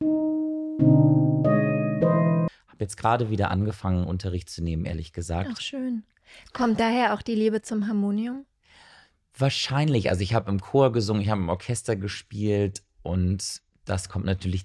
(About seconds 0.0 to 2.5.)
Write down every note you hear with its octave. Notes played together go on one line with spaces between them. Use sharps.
D#4
B2 D3 C4 D4 D#4
G#3 C#5 D#5
E3 E4 B4 C5 D#5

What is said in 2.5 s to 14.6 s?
habe jetzt gerade wieder angefangen, Unterricht zu nehmen, ehrlich gesagt. Ach, schön. Kommt daher auch die Liebe zum Harmonium? Wahrscheinlich. Also ich habe im Chor gesungen, ich habe im Orchester gespielt und das kommt natürlich